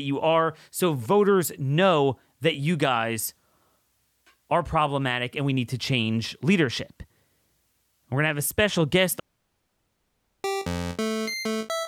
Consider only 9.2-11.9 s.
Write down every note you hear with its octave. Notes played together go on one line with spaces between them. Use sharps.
G4
F2
A3
C7
A3
E5